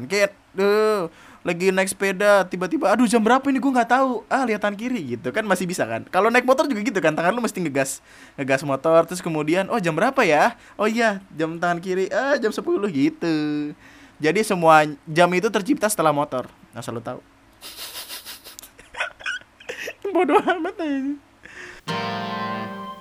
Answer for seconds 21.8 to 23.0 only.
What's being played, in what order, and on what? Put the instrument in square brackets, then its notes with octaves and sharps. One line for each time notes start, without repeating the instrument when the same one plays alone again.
[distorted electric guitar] A2 [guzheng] F3 A#4 [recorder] G3 [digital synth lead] C6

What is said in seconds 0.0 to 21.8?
Kayak tuh lagi naik sepeda tiba-tiba aduh jam berapa ini? Gue nggak tahu. Ah lihat tangan kiri gitu kan masih bisa kan. Kalau naik motor juga gitu kan tangan lu mesti ngegas ngegas motor. Terus kemudian oh jam berapa ya? Oh iya jam tangan kiri. Ah jam 10 gitu. Jadi semua jam itu tercipta setelah motor nah selalu tahu. Bodoh amat aja